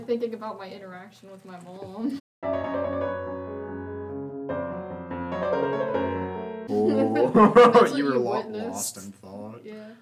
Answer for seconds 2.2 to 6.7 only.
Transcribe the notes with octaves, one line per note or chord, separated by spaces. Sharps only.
F#2 D5 E5
C#5 D#5
F#2 C#5 D#5
C5 D5
F#2 C#5
D5
F#2 B4 C#5
F#2
G#3
F#2
G#3
C#3
C#3
F2 C5 D5
F#3
F2
F2
F#3 C#5 D#5
C5 D5
C#3 A#4 C5
A#4 C5
A3 C#5
C5
B4
F#2 A#4 C5
F#3
A3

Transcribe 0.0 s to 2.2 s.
like thinking about my interaction with my mom.